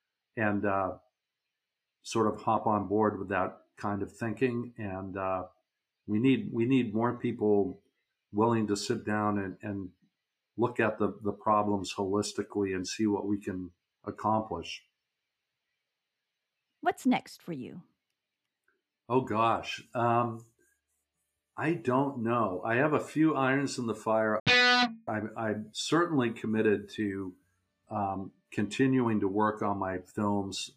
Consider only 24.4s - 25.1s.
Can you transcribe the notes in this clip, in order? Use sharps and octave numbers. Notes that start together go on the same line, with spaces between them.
B3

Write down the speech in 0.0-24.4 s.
and uh, sort of hop on board with that kind of thinking. And uh, we need we need more people willing to sit down and, and look at the, the problems holistically and see what we can accomplish. What's next for you? Oh gosh, um, I don't know. I have a few irons in the fire.